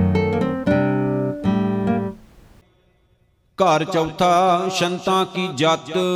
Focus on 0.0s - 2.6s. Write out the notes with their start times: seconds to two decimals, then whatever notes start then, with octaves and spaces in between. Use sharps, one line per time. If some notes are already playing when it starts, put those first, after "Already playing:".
Already playing: F#2 D#3 A3
0.15 A4
0.33 A#3
0.41 C4
0.66 C3 G3 D4
1.44 A2 G3
1.87 A#3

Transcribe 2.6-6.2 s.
ਘਰ ਚੌਥਾ, ਸ਼ੰਤਾ ਕੀ ਜਤ,